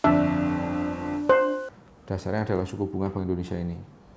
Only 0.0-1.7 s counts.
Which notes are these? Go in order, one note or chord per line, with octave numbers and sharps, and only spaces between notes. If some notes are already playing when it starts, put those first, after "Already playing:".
G1 F2 D4 E5
C5 F#6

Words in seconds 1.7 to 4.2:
dasarnya adalah suku bunga Bank Indonesia ini.